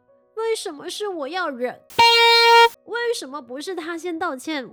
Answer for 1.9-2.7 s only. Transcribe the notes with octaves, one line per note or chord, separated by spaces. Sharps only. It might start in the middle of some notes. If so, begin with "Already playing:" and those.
A#4